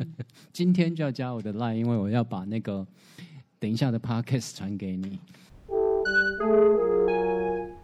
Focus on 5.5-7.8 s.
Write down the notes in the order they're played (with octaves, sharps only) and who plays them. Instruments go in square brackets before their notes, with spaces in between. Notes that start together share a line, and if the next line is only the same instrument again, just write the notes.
[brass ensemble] E4 G4 A4
[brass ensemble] G3 [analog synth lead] F#6
[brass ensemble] A3 [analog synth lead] G#4
[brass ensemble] F#3 F4 A#4
[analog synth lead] G#5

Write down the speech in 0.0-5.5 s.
今天就要加我的 line，因为我要把那个 等一下的 podcast 传给你，